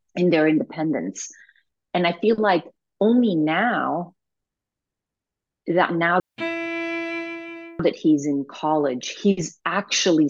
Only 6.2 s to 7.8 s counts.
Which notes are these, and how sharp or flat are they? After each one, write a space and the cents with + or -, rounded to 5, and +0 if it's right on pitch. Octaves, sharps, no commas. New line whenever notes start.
E4 +25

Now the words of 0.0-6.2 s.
in their independence. And i feel like only now that now